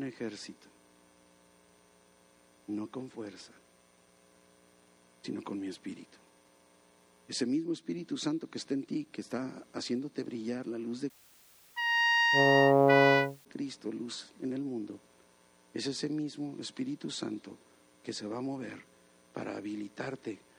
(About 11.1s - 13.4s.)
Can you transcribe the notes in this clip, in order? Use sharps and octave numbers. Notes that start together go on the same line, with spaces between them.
A#5
C#3
B4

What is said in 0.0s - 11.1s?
ejército, no con fuerza, sino con mi espíritu. Ese mismo Espíritu Santo que está en ti, que está haciéndote brillar la luz de